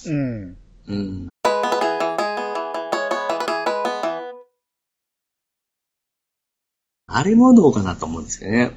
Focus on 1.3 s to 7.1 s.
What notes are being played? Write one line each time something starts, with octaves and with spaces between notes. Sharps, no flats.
G#3 B4
B3
B4
E3 G#4
E3
G#3 G#4
B3
E3
E3
G#3 C#5
B3 C#5
E3 B4
B4
E3 G#4
G#3 B4
B3
E3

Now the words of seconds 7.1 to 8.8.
あれもどうかなと思うんですけどね。